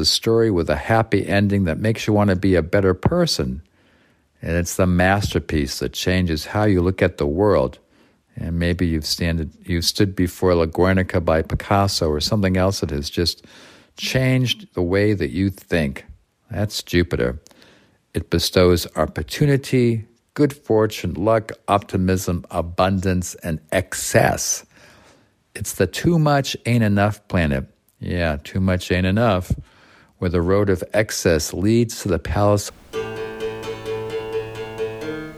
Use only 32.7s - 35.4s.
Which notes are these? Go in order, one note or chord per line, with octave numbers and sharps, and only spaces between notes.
A2 G4
A2
A2
A2 A4
A2
A2
A2
A2
A2
D#3